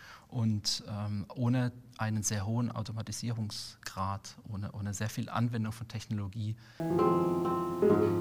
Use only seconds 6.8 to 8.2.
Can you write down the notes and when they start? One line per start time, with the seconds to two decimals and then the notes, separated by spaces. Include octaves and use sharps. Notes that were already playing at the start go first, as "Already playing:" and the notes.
Already playing: E3
6.90 F3
6.99 G#3 C4
7.45 C4
7.82 G#3
7.90 G#2 F3